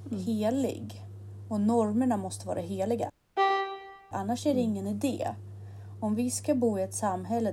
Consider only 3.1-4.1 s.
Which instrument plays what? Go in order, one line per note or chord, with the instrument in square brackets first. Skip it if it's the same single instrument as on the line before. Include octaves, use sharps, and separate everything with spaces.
[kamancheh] G4